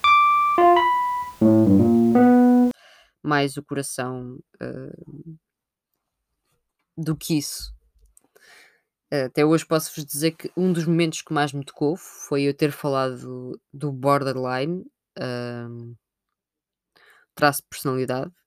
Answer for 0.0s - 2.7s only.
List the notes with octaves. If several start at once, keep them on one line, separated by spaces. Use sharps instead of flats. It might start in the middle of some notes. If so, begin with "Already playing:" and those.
D6
F4
B5
A2
G2
A#2
B3